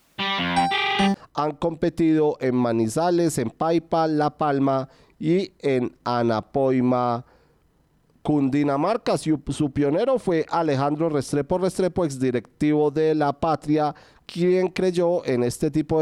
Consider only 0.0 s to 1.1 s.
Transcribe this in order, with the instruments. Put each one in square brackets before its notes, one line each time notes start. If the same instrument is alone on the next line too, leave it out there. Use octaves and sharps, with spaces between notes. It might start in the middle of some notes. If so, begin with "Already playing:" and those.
[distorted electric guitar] G3 G4
F2
[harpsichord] G5
[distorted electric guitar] G4 G#4
[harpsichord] G3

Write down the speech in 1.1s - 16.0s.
han competido en Manizales, en Paipa, La Palma y en Anapoima. Cundinamarca. Su, pionero fue Alejandro Restrepo Restrepo, exdirectivo de La Patria, quien creyó en este tipo